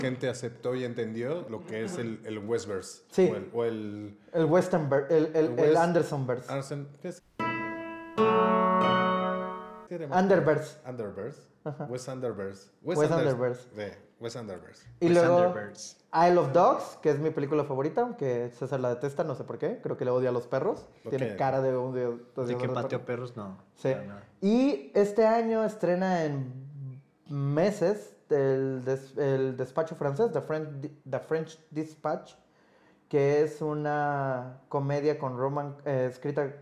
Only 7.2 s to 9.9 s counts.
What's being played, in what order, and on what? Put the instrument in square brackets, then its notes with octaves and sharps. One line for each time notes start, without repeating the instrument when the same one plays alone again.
[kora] E4
[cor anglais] F#3 [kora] A3
[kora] D#5 F#5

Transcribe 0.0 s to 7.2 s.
gente aceptó y entendió lo que es el, el Westverse. Sí. O el, o el El Western, ver- el, el, el West- Andersonverse. Arsen- ¿Qué es